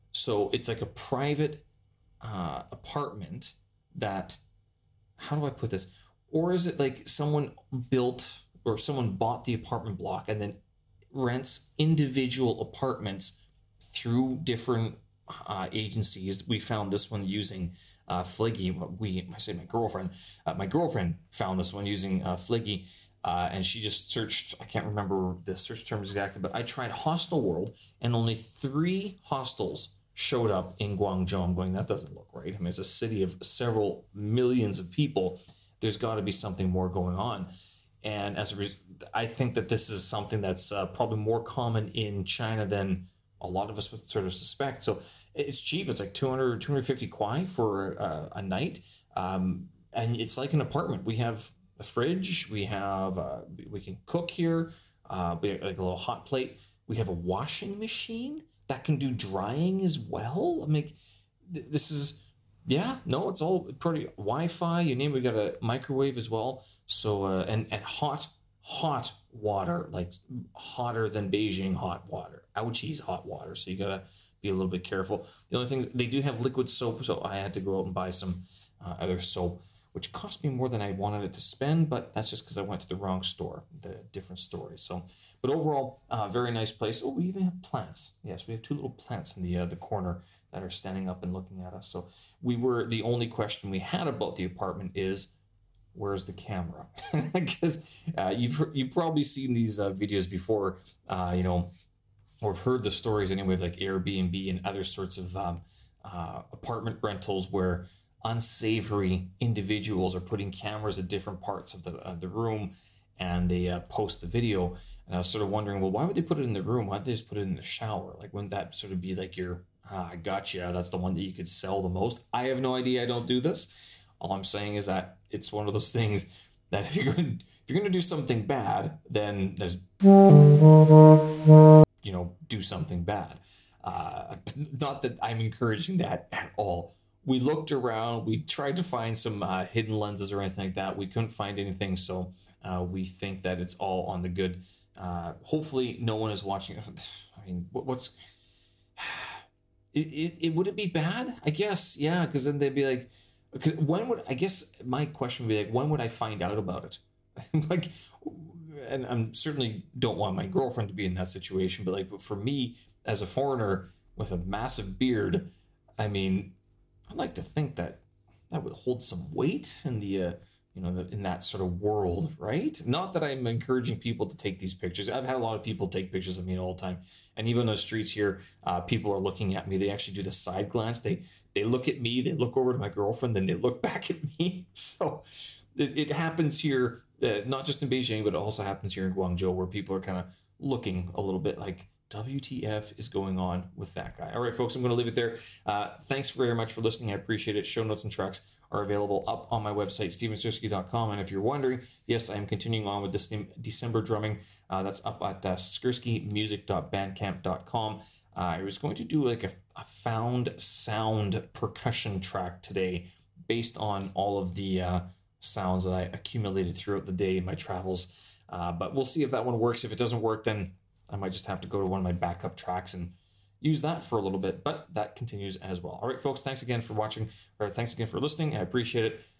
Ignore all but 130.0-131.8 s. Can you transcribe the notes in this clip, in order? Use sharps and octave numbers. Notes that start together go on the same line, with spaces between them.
G3
D3
D#3
D#3
D#3